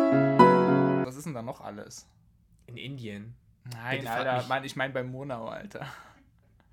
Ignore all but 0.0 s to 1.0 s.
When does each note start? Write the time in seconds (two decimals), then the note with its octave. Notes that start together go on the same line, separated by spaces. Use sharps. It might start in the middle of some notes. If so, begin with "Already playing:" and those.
Already playing: C#4 E4 E5
0.12 C#3
0.39 F#3 B4 B5
0.68 C#3